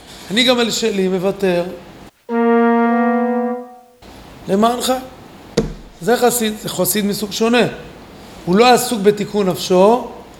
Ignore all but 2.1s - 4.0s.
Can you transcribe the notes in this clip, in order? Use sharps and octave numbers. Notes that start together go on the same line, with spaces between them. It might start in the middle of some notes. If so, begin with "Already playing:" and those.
A#3 A#4
B3